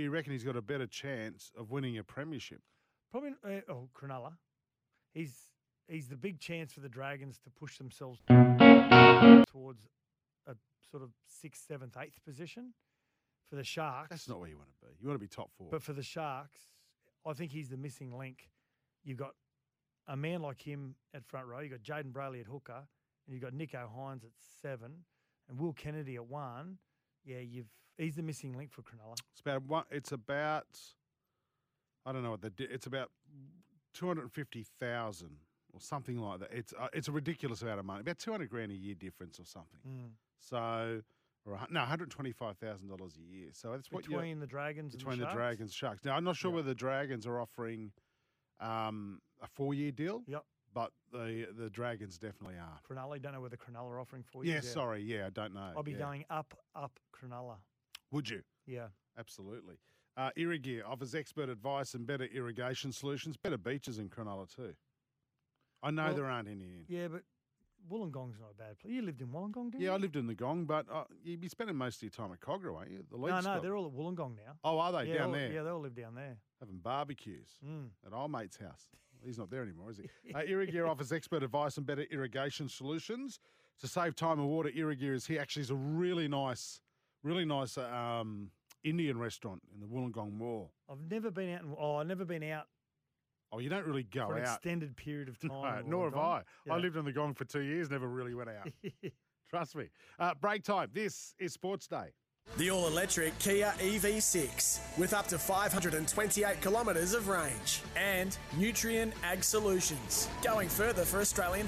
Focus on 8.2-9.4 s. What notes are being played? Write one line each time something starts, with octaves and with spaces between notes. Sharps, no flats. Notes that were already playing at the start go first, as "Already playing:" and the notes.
B2
A#3 C#4
B2 F#4 A#4
A#3 C#4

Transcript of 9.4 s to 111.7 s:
towards a sort of sixth, seventh, eighth position. For the Sharks, That's not where you want to be. You want to be top four. But for the Sharks, I think he's the missing link. You've got a man like him at front row. You've got Jayden Brailey at hooker, and you've got Nicho Hynes at seven, and Will Kennedy at one. Yeah, you've he's the missing link for Cronulla. It's about one. It's about. I don't know what the. di- It's about two hundred and fifty thousand or something like that. It's uh, it's a ridiculous amount of money. About two hundred grand a year difference or something. So, hun- no, one hundred twenty five thousand dollars a year. So that's what Between the Dragons between and the, the. Dragons Sharks. Now I'm not sure Yeah. whether the Dragons are offering um, a four year deal. Yep. But the the Dragons definitely are. Cronulla. Don't know whether Cronulla are offering four Yeah, years. sorry. Yeah, I don't know. I'll be Yeah. going up, up Cronulla. Would you? Yeah. Absolutely. Uh, Irrigear offers expert advice and better irrigation solutions, better beaches in Cronulla too. I know Well, there aren't any in. Yeah, but Wollongong's not a bad place. You lived in Wollongong, didn't Yeah, I lived in the Gong, but uh, you'd be spending most of your time at Kogarah, aren't you? The No, no, they're all at Wollongong now. Oh, are they yeah, down all- there Yeah, they all live down there. having barbecues Mm. at our mate's house? He's not there anymore, is he? uh, Irrigear offers expert advice and better irrigation solutions to save time and water. Irrigear is here. Actually, is a really nice, really nice um, Indian restaurant in the Wollongong Mall. I've never been out. In, oh, I've never been out Oh, you don't really go for an out. extended period of time. No, nor have I. Wollongong. I lived in the Gong for two years, never really went out. Trust me. Uh, break time. This is Sports Day. The all electric Kia EV6 with up to 528 kilometres of range and Nutrien Ag Solutions. Going further for Australian